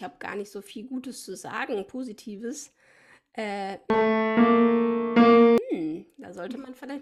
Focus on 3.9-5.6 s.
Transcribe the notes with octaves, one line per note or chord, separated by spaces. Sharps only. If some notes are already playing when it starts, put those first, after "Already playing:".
Already playing: A3
A#3
A#3